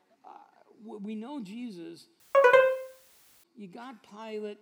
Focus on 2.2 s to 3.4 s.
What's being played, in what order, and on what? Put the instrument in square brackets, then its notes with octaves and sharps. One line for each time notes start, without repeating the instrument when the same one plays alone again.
[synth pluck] C#5
B4
C5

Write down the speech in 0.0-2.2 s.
uh, we know Jesus.